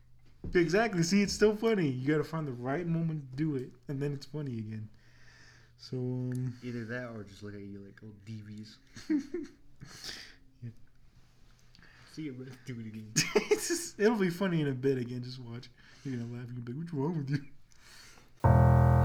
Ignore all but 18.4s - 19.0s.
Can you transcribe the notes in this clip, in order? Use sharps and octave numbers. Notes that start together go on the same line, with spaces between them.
E1